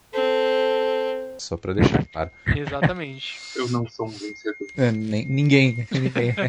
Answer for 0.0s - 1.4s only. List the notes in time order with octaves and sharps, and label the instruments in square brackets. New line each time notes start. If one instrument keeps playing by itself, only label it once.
[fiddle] C4 [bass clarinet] A4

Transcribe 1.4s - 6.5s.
Só pra deixar claro. Exatamente. Eu não sou um vencedor. É, nem, ninguém. ninguém.